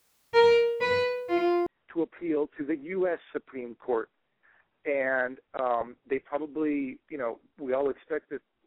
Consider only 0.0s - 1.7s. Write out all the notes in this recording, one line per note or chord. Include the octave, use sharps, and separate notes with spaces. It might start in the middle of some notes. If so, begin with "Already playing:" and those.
A#4
B4
F4